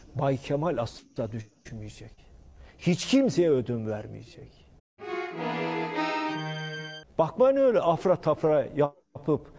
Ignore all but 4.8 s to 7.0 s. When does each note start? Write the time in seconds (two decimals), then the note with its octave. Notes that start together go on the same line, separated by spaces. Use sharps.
5.01 F4 F#4 G#4
5.35 E3 A#3 B3 D4 E4 G#4
5.96 D#4 G4 E6
6.30 D#3 G6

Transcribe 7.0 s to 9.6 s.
Bakmayın öyle afra tafra yapıp